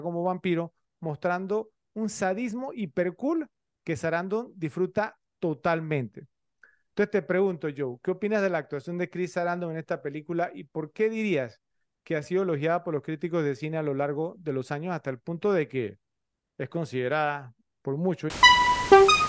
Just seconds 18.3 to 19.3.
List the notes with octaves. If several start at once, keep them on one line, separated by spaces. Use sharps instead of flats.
B5
G4
D#6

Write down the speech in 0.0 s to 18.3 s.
como vampiro, mostrando un sadismo hipercool que Sarandon disfruta totalmente. Entonces te pregunto, Joe, ¿qué opinas de la actuación de Chris Sarandon en esta película y por qué dirías que ha sido elogiada por los críticos de cine a lo largo de los años hasta el punto de que es considerada por muchos,